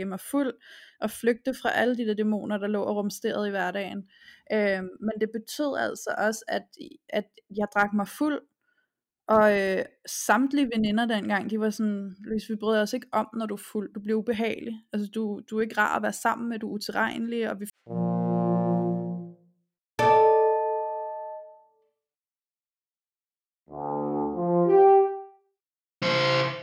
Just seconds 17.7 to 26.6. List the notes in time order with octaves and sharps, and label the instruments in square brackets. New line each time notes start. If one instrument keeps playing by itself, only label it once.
[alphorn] A#2 [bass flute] F3
[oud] A4 D5 [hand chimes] D#5 A5
[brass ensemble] D2
F3
G4
[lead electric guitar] E4 C5